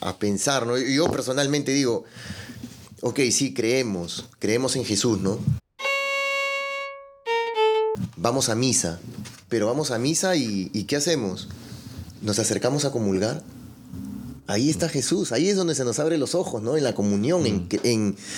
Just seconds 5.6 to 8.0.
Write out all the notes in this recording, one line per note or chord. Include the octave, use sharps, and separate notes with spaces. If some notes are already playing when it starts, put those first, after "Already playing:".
C#5
A#4
A4